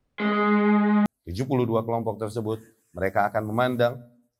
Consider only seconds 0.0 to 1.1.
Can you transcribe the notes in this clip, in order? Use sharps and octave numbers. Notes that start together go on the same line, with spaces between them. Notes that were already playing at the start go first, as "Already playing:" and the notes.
G#3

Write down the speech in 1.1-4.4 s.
72 kelompok tersebut mereka akan memandang